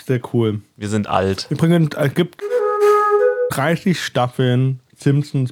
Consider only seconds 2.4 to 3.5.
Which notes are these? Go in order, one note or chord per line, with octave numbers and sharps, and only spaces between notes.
G#4
B4
G#4
G#4
B4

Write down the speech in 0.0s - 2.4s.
sehr cool. wir sind alt. Übrigens, es gibt